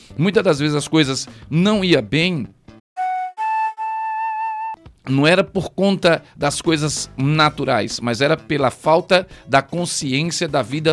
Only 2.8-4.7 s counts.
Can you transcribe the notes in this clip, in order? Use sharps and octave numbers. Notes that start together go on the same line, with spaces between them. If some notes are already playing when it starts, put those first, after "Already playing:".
F#5
A5
A5